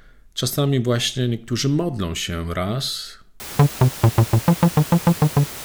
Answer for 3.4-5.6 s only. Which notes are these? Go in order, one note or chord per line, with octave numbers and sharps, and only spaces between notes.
D3
C3
A#2
A#2
A#2
F3
F3
D#3
F3
F3
D#3
D3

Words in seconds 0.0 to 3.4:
Czasami właśnie niektórzy modlą się raz